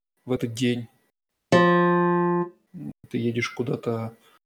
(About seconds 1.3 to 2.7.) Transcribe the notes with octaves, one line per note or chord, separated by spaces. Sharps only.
F3